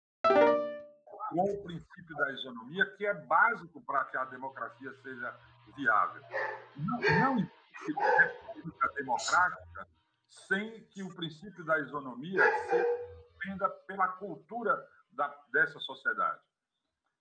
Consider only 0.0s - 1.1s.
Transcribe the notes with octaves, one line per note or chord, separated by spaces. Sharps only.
E5
G4
D4
A#4
D5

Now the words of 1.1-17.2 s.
com o princípio da isonomia, que é básico para que a democracia seja viável. Não, não existe república democrática sem que o princípio da isonomia seja dependa pela cultura da, dessa sociedade.